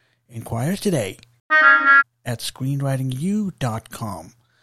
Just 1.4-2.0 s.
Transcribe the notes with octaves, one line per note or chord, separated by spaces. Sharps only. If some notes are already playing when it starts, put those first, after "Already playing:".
D#4
C#4
C#4